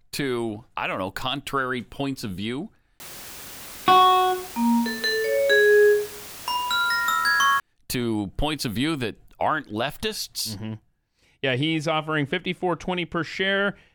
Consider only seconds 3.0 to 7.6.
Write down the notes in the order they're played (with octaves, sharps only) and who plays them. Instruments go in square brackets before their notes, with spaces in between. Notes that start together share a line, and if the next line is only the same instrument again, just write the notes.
[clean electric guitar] F#4
[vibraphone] A#3
A4
A4
C#5
G#4
[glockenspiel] B5
F6
A#6
E6
G#6
C#6